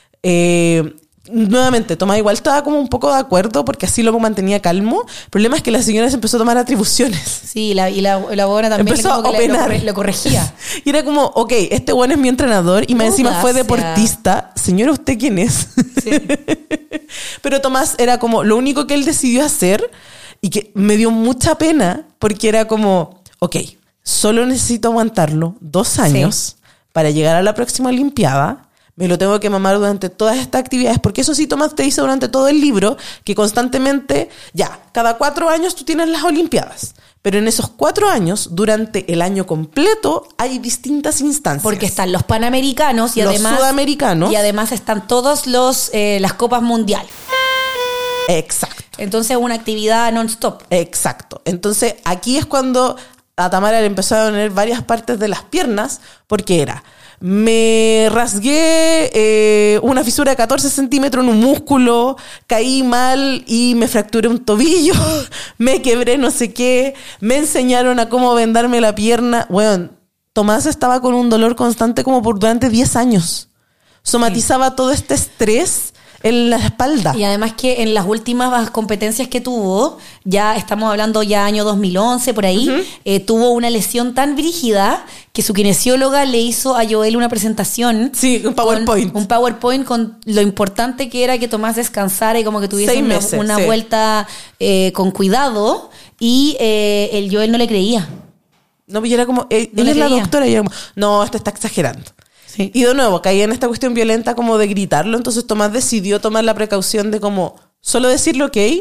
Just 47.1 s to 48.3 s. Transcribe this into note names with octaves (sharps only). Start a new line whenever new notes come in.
C5
B4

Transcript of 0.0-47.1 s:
Eh, nuevamente, Tomás igual estaba como un poco de acuerdo porque así lo mantenía calmo. El problema es que la señora se empezó a tomar atribuciones. Sí, la, y la, la también Empezó como a que le- lo, lo corregía. Y era como, ok, este bueno es mi entrenador y más encima fue deportista. Señora, ¿usted quién es? Sí. Pero Tomás era como lo único que él decidió hacer y que me dio mucha pena porque era como, ok, solo necesito aguantarlo dos años para llegar a la próxima Olimpiada. Me lo tengo que mamar durante todas estas actividades, porque eso sí, Tomás te dice durante todo el libro que constantemente, ya, cada cuatro años tú tienes las Olimpiadas. Pero en esos cuatro años, durante el año completo, hay distintas instancias. Porque están los panamericanos y Los además. sudamericanos. Y además están todos los eh, las copas mundiales.